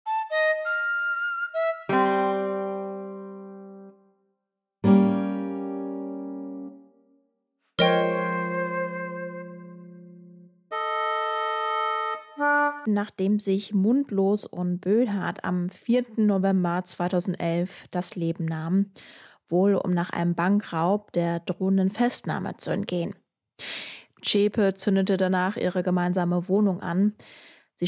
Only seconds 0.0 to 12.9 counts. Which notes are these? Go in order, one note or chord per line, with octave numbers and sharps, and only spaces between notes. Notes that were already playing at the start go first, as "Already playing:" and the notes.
A5
D#5
F6
E5
G3 C4
G3 A#3 C#4 G4
F3 G#3 A#4 C5 C#5 D#5 G5
A4 D#5
D4